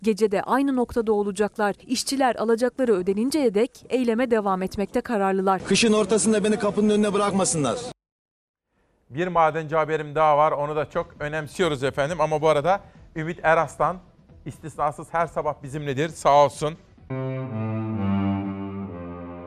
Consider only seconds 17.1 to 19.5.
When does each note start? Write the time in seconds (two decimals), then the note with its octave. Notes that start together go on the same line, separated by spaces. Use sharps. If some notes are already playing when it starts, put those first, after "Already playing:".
Already playing: C3
17.51 A2
17.98 G2
18.45 G2
18.92 F2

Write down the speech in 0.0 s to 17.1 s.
Gece de aynı noktada olacaklar. İşçiler alacakları ödeninceye dek eyleme devam etmekte kararlılar. Kışın ortasında beni kapının önüne bırakmasınlar. Bir madenci haberim daha var. Onu da çok önemsiyoruz efendim. Ama bu arada Ümit Eraslan istisnasız her sabah bizimledir. Sağ olsun.